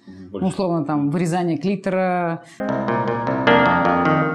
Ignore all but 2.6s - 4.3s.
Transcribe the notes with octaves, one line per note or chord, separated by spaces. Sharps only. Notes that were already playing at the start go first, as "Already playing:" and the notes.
Already playing: G#3 C4
C2
A#2
A#2
C2
F2 A#3 D4
F2
F2
D#3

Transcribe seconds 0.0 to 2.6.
Ну, условно, там, вырезание клитора,